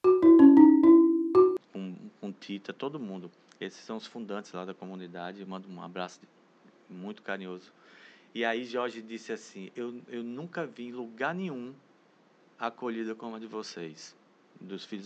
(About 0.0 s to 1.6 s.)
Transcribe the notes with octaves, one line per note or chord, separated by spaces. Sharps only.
F#4
E4
C#4
D#4
E4
F#4